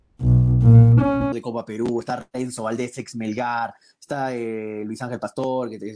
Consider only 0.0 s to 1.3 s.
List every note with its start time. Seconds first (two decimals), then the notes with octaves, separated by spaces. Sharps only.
0.21 B1
0.62 A#2
1.01 C#4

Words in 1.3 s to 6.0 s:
de Copa Perú, está Renzo Valdés, ex Melgar, está eh, Luis Ángel Pastor, que